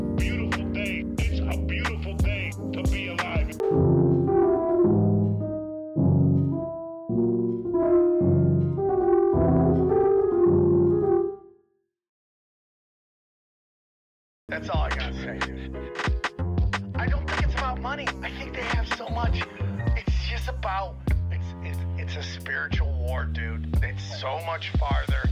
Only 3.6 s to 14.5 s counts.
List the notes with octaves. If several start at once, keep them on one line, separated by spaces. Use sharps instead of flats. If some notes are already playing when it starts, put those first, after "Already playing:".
Already playing: G4 A4
F2 C#3 E3
F4 G4
E4 F#4
E4 F#4
D#4 F4
G#2 E3 G3
D#4
D#4
F#2 C#3 E3
E4
A#2 F#3
F4
E4
D#4 F4
F#2 C#3 E3
G4
F#4
F4 G4
E2 C3 E3 E4 F#4
E4 F#4
F#4 G#4
F#4 G#4
G4 A4
G4 A4
F#4 G#4
F4 G4
F#2 D3 F3 G#3
G#4
F4 G4